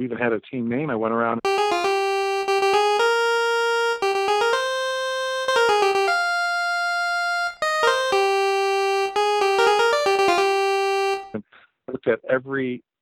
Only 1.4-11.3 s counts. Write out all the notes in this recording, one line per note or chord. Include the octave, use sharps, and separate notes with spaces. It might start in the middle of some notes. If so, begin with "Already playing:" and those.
G4
G#4
F4
G4
G4
G4
G#4
A#4
G4
G4
G#4
A#4
C5
C5
A#4
G#4
G4
G4
F5
D#5
A#4
C5
G4
G#4
G4
A#4
G#4
A#4
D5
G4
G4
F4
G4